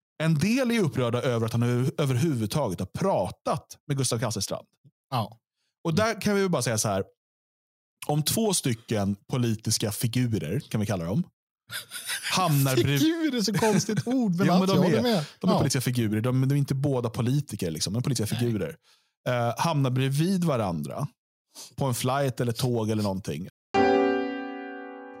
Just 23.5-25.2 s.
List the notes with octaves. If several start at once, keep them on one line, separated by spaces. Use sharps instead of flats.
B3 C#4 G4